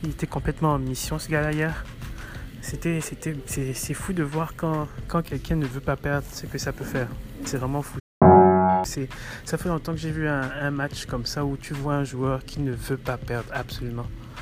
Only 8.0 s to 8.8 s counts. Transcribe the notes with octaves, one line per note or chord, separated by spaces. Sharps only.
F#2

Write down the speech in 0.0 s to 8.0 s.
Il était complètement en mission, ce gars-là, hier. C'était, c'était, c'est, fou de voir quand, quand quelqu'un ne veut pas perdre ce que ça peut faire. C'est vraiment fou.